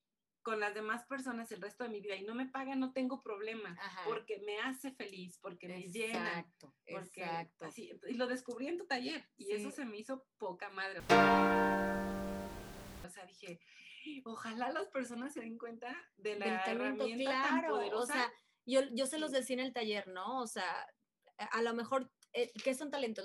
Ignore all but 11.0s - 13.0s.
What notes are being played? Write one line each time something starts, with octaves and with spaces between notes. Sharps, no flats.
G2 G3 F4 A#4 A#5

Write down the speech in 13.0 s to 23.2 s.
O sea, dije, ojalá las personas se den cuenta de la herramienta tan poderosa. O sea, yo, yo se los decía en el taller, ¿no? O sea, a lo mejor eh, ¿qué son talentos?